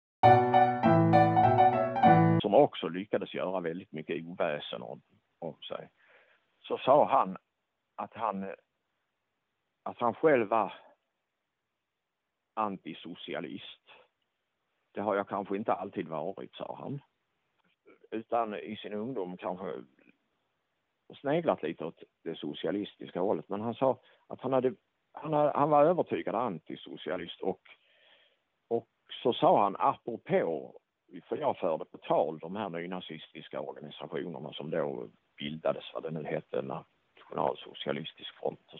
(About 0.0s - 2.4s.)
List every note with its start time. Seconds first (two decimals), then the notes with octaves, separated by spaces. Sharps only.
0.23 B2 D5 F#5
0.53 D5 F#5
0.83 A2 E3 E5 G5
1.13 D5 F#5
1.36 F#5
1.43 B2 E5 G5
1.58 D5 F#5
1.73 C#5 E5
1.96 G5
2.03 A2 E3 D5 F#5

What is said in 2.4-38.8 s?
som också lyckades göra väldigt mycket oväsen om, om sig. Så sa han att han, att han själv var antisocialist. Det har jag kanske inte alltid varit, sa han. Utan i sin ungdom kanske sneglat lite åt det socialistiska hållet. Men han sa att han, hade, han, hade, han var övertygad antisocialist och, och så sa han apropå, för jag förde på tal de här nynazistiska organisationerna som då bildades, vad det nu hette, nationalsocialistisk front och